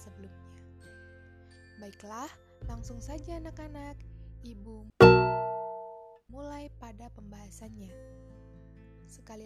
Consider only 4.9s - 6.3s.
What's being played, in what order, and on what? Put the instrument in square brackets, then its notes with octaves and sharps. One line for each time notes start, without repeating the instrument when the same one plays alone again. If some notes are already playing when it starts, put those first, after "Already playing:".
[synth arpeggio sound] B1 B2 F#4 [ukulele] A#4 E5 A5